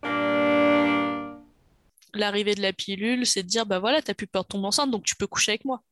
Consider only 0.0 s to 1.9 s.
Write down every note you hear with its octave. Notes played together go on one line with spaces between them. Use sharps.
G2 A#2 A#3 D4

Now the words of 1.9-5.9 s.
l'arrivée de la pilule, c'est de dire bah voilà, t'as plus peur de tomber enceinte, donc tu peux coucher avec moi.